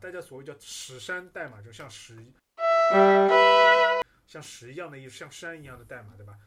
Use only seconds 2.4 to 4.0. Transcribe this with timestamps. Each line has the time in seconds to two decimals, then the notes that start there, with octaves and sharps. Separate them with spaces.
2.60 E5
2.92 G3
3.30 B4 E5